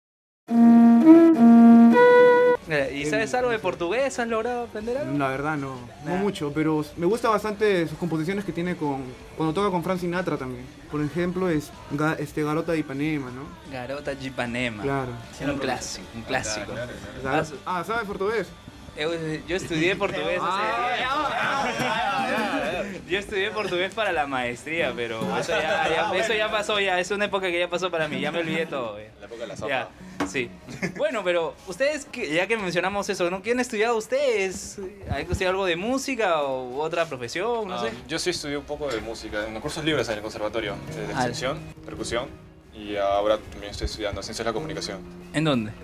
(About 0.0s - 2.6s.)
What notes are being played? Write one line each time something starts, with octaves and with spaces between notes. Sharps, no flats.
A#3
E4
A#3
B4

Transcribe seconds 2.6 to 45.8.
Eh, ¿Y sabes algo de portugués? ¿Has logrado aprender algo? La verdad no, no mucho, pero me gusta bastante sus composiciones que tiene con cuando toca con Frank Sinatra también. Por ejemplo, es este Garota de Ipanema, ¿no? Garota de Ipanema. Claro. Un clásico, un clásico. Gar- Ah, ¿sabes portugués? Eh, Yo estudié portugués hace Yo estudié portugués para la maestría, pero eso ya, ya- eso ya pasó, ya es una época que ya pasó para mí, ya me olvidé todo. ya. La época de la Ya, sí. Bueno, pero ustedes, ya que mencionamos eso, ¿no? ¿Qué han estudiado ustedes? ¿Han estudiado algo de música o otra profesión? No Ah, sé. Yo sí estudié un poco de música, en los cursos libres en el conservatorio, de Ah. extensión, percusión, y ahora también estoy estudiando Ciencias de la Comunicación ¿En dónde?